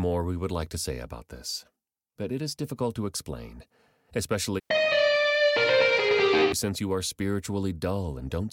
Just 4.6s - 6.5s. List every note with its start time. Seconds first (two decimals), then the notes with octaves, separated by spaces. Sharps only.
4.71 D#5
4.93 D5
5.57 A#4
5.69 C5
5.80 A#4
6.00 G#4
6.11 G#4
6.20 G4
6.33 D#4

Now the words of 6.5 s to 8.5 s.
since you are spiritually dull and don't